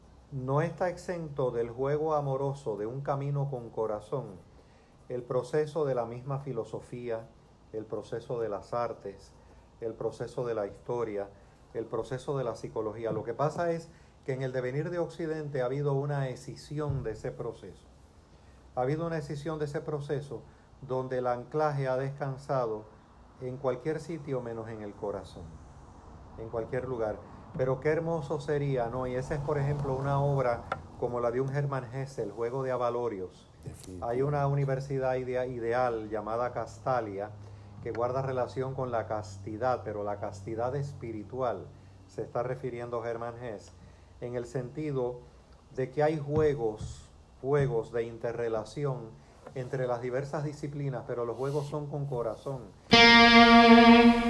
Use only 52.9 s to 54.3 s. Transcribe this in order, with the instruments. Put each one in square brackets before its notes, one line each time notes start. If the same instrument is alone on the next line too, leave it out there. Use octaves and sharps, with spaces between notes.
[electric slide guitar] A#3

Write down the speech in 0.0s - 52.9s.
no está exento del juego amoroso de un camino con corazón el proceso de la misma filosofía, el proceso de las artes, el proceso de la historia, el proceso de la psicología. Lo que pasa es que en el devenir de Occidente ha habido una escisión de ese proceso. Ha habido una escisión de ese proceso donde el anclaje ha descansado en cualquier sitio menos en el corazón, en cualquier lugar. Pero qué hermoso sería, ¿no? Y esa es, por ejemplo, una obra como la de un Hermann Hesse, El juego de Avalorios. Hay una universidad ideal llamada Castalia que guarda relación con la castidad, pero la castidad espiritual se está refiriendo Hermann Hesse en el sentido de que hay juegos, juegos de interrelación entre las diversas disciplinas, pero los juegos son con corazón.